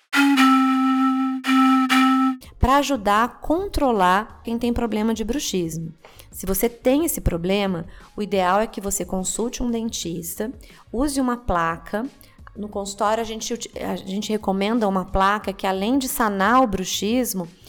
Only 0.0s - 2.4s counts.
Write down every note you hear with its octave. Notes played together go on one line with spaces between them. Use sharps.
C#4
C4
C4
C4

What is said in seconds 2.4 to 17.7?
para ajudar a controlar quem tem problema de bruxismo. Se você tem esse problema, o ideal é que você consulte um dentista, use uma placa. No consultório, a gente, a gente recomenda uma placa que, além de sanar o bruxismo,